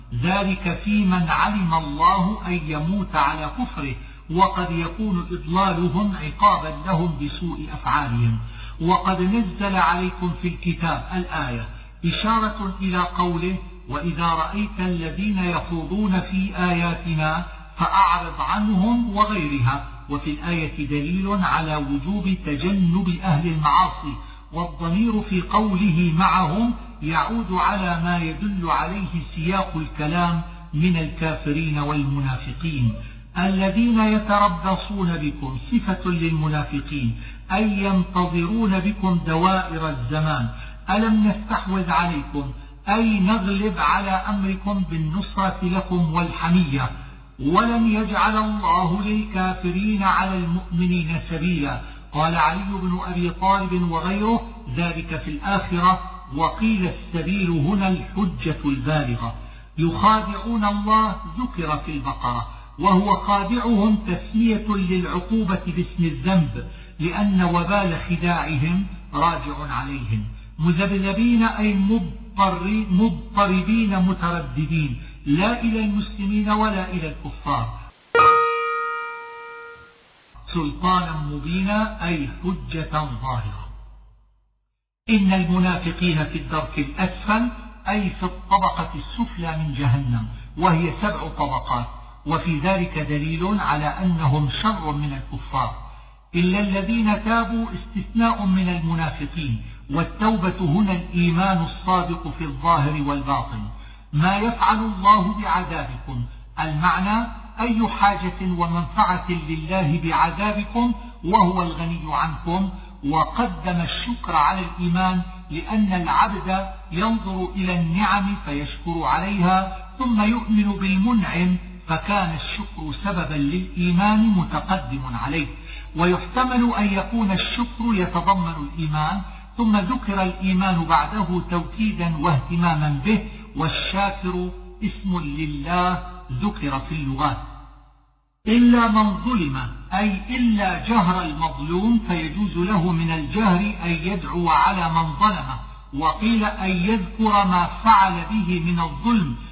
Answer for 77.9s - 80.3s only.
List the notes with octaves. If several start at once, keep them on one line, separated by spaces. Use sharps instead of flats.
A#4 D#6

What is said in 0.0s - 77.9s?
ذلك في من علم الله أن يموت على كفره وقد يكون إضلالهم عقابا لهم بسوء أفعالهم. وقد نزل عليكم في الكتاب الآية إشارة إلى قوله وإذا رأيت الذين يخوضون في آياتنا فأعرض عنهم وغيرها. وفي الآية دليل على وجوب تجنب أهل المعاصي والضمير في قوله معهم يعود على ما يدل عليه سياق الكلام من الكافرين والمنافقين. الذين يتربصون بكم صفة للمنافقين أي ينتظرون بكم دوائر الزمان. ألم نستحوذ عليكم؟ أي نغلب على أمركم بالنصرة لكم والحمية. ولن يجعل الله للكافرين على المؤمنين سبيلا. قال علي بن أبي طالب وغيره ذلك في الآخرة وقيل السبيل هنا الحجة البالغة. يخادعون الله ذكر في البقرة وهو خادعهم تسمية للعقوبة باسم الذنب لأن وبال خداعهم راجع عليهم. مذبذبين أي مضطربين مترددين لا إلى المسلمين ولا إلى الكفار.